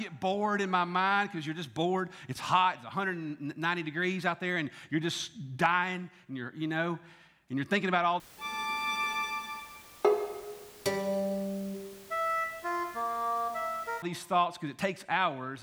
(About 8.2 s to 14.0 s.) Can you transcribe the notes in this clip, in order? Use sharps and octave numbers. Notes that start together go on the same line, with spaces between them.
A5 D6
G#4 B4 F5
G3
E5
F4
A#3
E5
A#4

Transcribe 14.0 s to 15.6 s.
these thoughts because it takes hours,